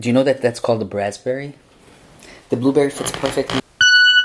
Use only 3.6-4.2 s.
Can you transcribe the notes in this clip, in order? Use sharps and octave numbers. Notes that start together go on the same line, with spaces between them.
F#6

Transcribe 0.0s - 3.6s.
Do you know that that's called the raspberry? The blueberry fits perfectly